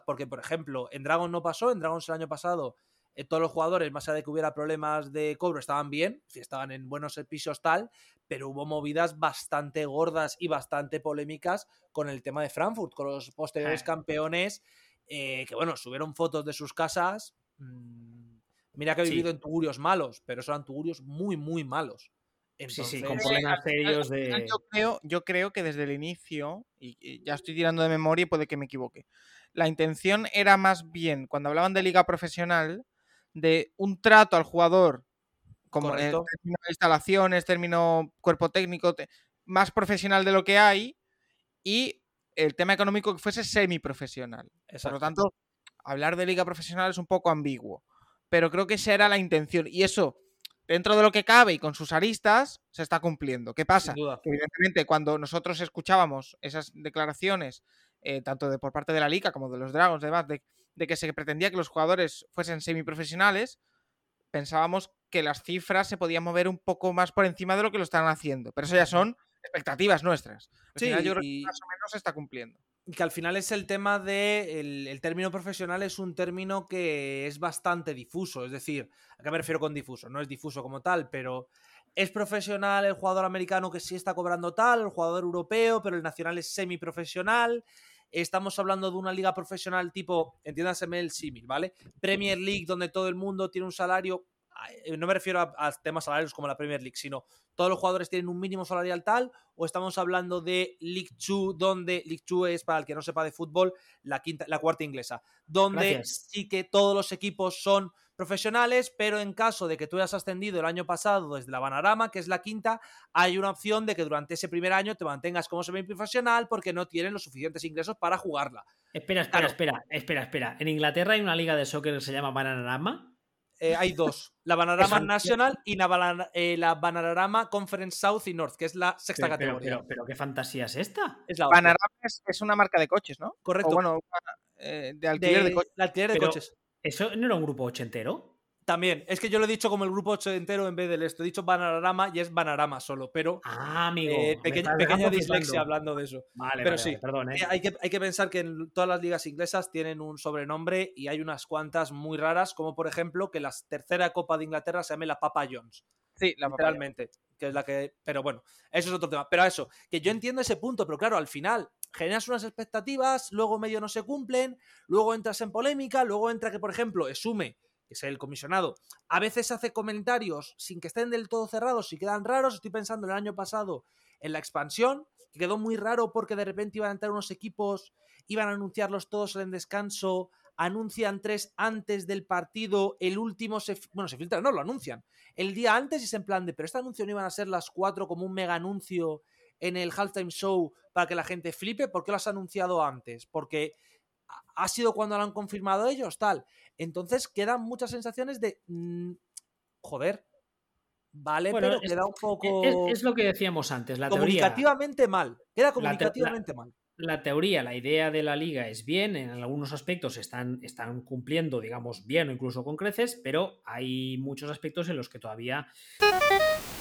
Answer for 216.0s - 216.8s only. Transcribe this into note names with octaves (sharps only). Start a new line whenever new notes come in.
G#4
F#4
D5
G4
D#5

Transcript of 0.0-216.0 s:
Porque, por ejemplo, en Dragon no pasó, en Dragon el año pasado eh, todos los jugadores, más allá de que hubiera problemas de cobro, estaban bien, estaban en buenos pisos tal, pero hubo movidas bastante gordas y bastante polémicas con el tema de Frankfurt, con los posteriores campeones, eh, que bueno, subieron fotos de sus casas. Mm, Mira que ha vivido en tugurios malos, pero son tugurios muy, muy malos. sí, sí, con problemas serios de. Yo creo, yo creo que desde el inicio, y ya estoy tirando de memoria y puede que me equivoque, la intención era más bien, cuando hablaban de liga profesional, de un trato al jugador, como en término de instalaciones, término cuerpo técnico, más profesional de lo que hay, y el tema económico que fuese semiprofesional. Por lo tanto, hablar de liga profesional es un poco ambiguo. Pero creo que esa era la intención. Y eso, dentro de lo que cabe y con sus aristas, se está cumpliendo. ¿Qué pasa? Evidentemente, cuando nosotros escuchábamos esas declaraciones, eh, tanto de por parte de la liga como de los Dragons, además, de, de que se pretendía que los jugadores fuesen semiprofesionales, pensábamos que las cifras se podían mover un poco más por encima de lo que lo están haciendo. Pero eso ya son expectativas nuestras. sí, yo creo que más o menos se está cumpliendo. Que al final es el tema de. El, término profesional es un término que es bastante difuso. Es decir, ¿a qué me refiero con difuso? No es difuso como tal, pero es profesional el jugador americano que sí está cobrando tal, el jugador europeo, pero el nacional es semiprofesional. Estamos hablando de una liga profesional tipo, entiéndaseme el símil, ¿vale? Premier League, donde todo el mundo tiene un salario no me refiero a, temas salarios como la Premier League, sino todos los jugadores tienen un mínimo salarial tal, o estamos hablando de League 2, donde League 2 es, para el que no sepa de fútbol, la, quinta, la cuarta inglesa, donde sí que todos los equipos son profesionales, pero en caso de que tú hayas ascendido el año pasado desde la Banarama, que es la quinta, hay una opción de que durante ese primer año te mantengas como semiprofesional porque no tienen los suficientes ingresos para jugarla. Espera, espera, espera, espera, espera. En Inglaterra hay una liga de soccer que se llama Bananarama eh, hay dos. La Banarama National y la, eh, la, Banarama Conference South y North, que es la sexta categoría. Pero, qué fantasía es esta. Es la Banarama es, una marca de coches, ¿no? Correcto. bueno, eh, de alquiler de, coches. alquiler de coches. ¿Eso no era un grupo ochentero? También, es que yo lo he dicho como el grupo entero en vez del esto. He dicho Banarama y es Banarama solo, pero. Ah, amigo. Eh, pequeña dislexia hablando de eso. Vale, pero sí. perdón, ¿eh? hay, que, hay que pensar que en todas las ligas inglesas tienen un sobrenombre y hay unas cuantas muy raras, como por ejemplo que la tercera Copa de Inglaterra se llame la Papa Jones. Sí, la literalmente. Que es la que. Pero bueno, eso es otro tema. Pero a eso, que yo entiendo ese punto, pero claro, al final generas unas expectativas, luego medio no se cumplen, luego entras en polémica, luego entra que, por ejemplo, Esume que es el comisionado, a veces hace comentarios sin que estén del todo cerrados y quedan raros. Estoy pensando el año pasado en la expansión, que quedó muy raro porque de repente iban a entrar unos equipos, iban a anunciarlos todos en descanso, anuncian tres antes del partido, el último se, bueno, se filtra, no, lo anuncian. El día antes es en plan de, pero este anuncio no iban a ser las cuatro como un mega anuncio en el halftime show para que la gente flipe, ¿por qué lo has anunciado antes? Porque ha sido cuando lo han confirmado ellos, tal. Entonces quedan muchas sensaciones de. Mm, joder. Vale, pero queda un poco. Es, lo que decíamos antes. La comunicativamente mal. Queda comunicativamente mal. La teoría, la idea de la liga es bien, en algunos aspectos están, están cumpliendo, digamos, bien o incluso con creces, pero hay muchos aspectos en los que todavía,